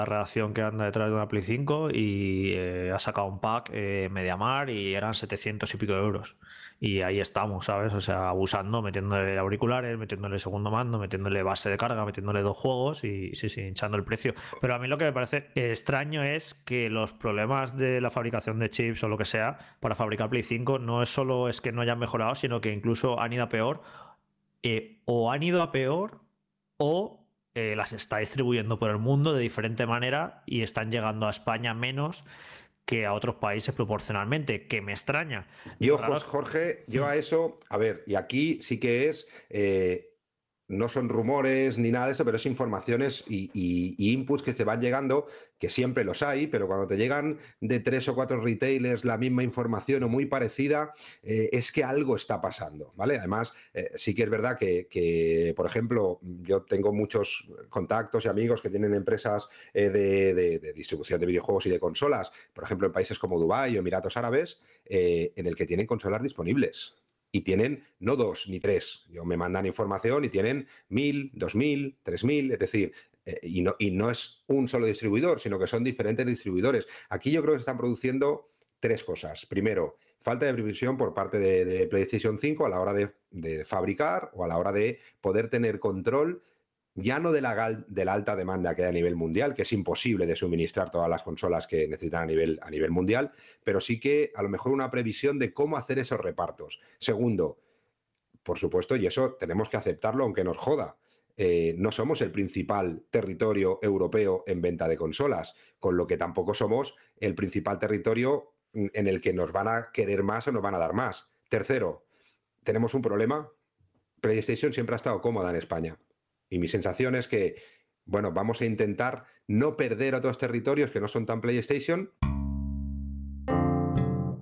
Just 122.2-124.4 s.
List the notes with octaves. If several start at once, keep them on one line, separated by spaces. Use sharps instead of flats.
C#2
F2 D3 C4
C3 F#3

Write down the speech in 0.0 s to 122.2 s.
la redacción que anda detrás de una Play 5 y eh, ha sacado un pack Mediamar y eran 700 y pico de euros. Y ahí estamos, ¿sabes? O sea, abusando, metiéndole auriculares, metiéndole segundo mando, metiéndole base de carga, metiéndole dos juegos y sí, sí, hinchando el precio. Pero a mí lo que me parece extraño es que los problemas de la fabricación de chips o lo que sea para fabricar Play 5 no es solo es que no hayan mejorado, sino que incluso han ido a peor. Eh, o han ido a peor o eh, las está distribuyendo por el mundo de diferente manera y están llegando a España menos que a otros países proporcionalmente, que me extraña. Yo, Jorge, yo a eso, a ver, y aquí sí que es eh, no son rumores ni nada de eso, pero es informaciones y, inputs que te van llegando, que siempre los hay, pero cuando te llegan de tres o cuatro retailers la misma información o muy parecida, eh, es que algo está pasando, ¿vale? Además, eh, sí que es verdad que, por ejemplo, yo tengo muchos contactos y amigos que tienen empresas eh, de, distribución de videojuegos y de consolas, por ejemplo, en países como Dubái o Emiratos Árabes, en el que tienen consolas disponibles y tienen no dos ni tres. Yo me mandan información y tienen mil, dos mil, tres mil, es decir, eh, y, no, y no es un solo distribuidor, sino que son diferentes distribuidores. Aquí yo creo que están produciendo tres cosas. Primero, falta de previsión por parte de, PlayStation 5 a la hora de, fabricar o a la hora de poder tener control ya no de la, de la, alta demanda que hay a nivel mundial, que es imposible de suministrar todas las consolas que necesitan a nivel, a nivel mundial, pero sí que a lo mejor una previsión de cómo hacer esos repartos. Segundo, por supuesto, y eso tenemos que aceptarlo aunque nos joda. Eh, no somos el principal territorio europeo en venta de consolas, con lo que tampoco somos el principal territorio en el que nos van a querer más o nos van a dar más. Tercero, tenemos un problema. PlayStation siempre ha estado cómoda en España. Y mi sensación es que, bueno, vamos a intentar no perder otros territorios que no son tan PlayStation,